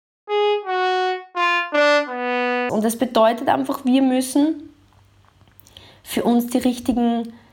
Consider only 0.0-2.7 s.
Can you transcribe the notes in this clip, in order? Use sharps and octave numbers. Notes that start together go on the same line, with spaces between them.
G#4
F#4
F4
D4
B3